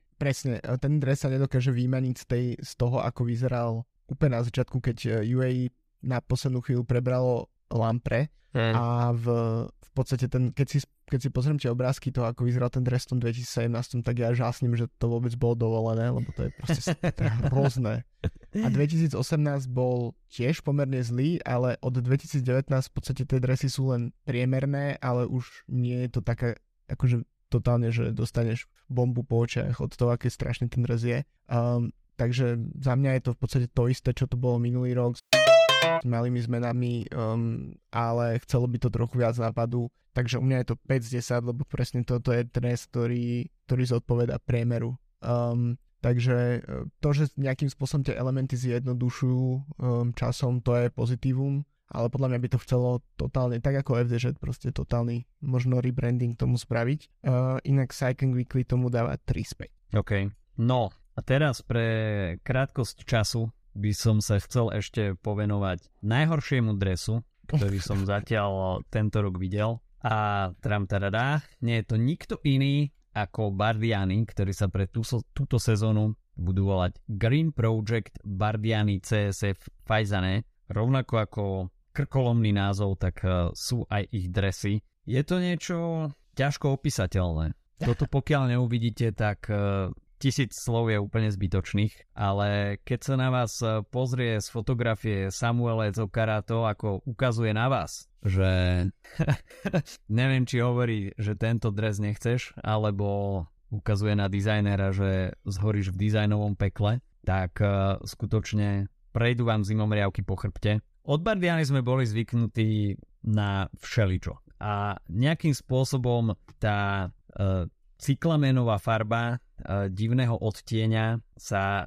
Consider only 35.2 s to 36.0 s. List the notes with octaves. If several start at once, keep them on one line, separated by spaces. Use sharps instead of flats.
D#5
E5
C5
E3